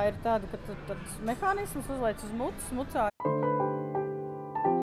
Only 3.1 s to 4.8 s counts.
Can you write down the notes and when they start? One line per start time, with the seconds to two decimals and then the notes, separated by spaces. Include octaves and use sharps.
3.20 B5
3.25 D3 A3 D4 C5 C6
3.42 B4 B5
3.60 G4 G5
3.95 G4 G5
4.55 A5
4.64 F3 C4 G4 G5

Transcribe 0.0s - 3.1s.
ir tāda, ka tu- tāds mehānisms uzliek uz mutes, mucā